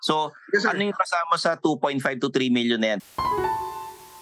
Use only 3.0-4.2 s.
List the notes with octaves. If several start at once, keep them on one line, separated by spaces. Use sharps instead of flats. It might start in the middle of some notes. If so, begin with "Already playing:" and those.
C6
B5
G#4
F#4
A5